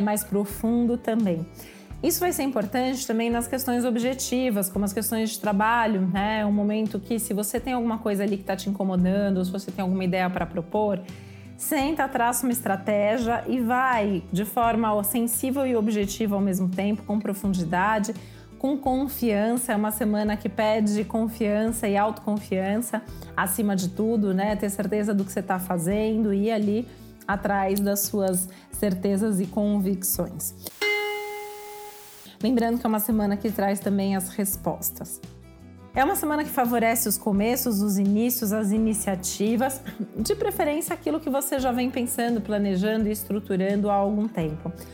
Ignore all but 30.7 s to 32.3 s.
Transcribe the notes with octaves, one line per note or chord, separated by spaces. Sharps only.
G#4